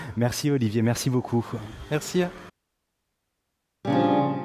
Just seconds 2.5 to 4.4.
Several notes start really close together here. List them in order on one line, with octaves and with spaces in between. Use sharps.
G3 C#3 D4 F3